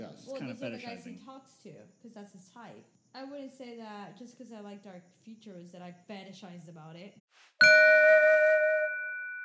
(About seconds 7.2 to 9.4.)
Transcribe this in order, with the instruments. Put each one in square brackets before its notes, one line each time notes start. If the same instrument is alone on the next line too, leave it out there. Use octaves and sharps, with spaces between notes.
[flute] D#5 [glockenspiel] F#6 D7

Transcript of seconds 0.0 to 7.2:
Yes. Well, kinda those are the guys he talks to because that's his type. I wouldn't say that just because I like dark features that I fetishize about it.